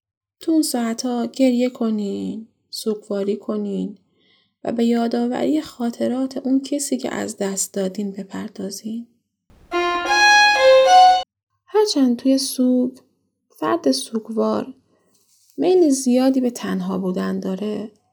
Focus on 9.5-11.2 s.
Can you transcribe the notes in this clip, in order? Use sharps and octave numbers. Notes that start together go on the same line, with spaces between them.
F4
G#5
C5
F#5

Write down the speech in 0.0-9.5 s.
تو اون ساعتها گریه کنین، سوگواری کنین و به یادآوری خاطرات اون کسی که از دست دادین بپردازین.